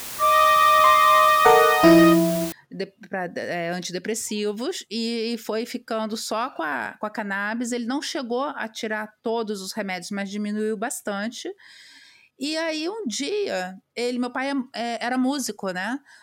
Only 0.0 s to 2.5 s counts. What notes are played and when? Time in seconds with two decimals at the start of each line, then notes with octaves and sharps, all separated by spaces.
0.20 D#5 D6
0.84 C6
1.45 A4 A#4 F#5
1.83 F3 E4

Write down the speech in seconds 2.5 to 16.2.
de, pra, é, antidepressivos e, e, foi ficando só com a, com a cannabis. Ele não chegou a tirar todos os remédios, mas diminuiu bastante. E aí um dia, ele, meu pai é, é era músico, né?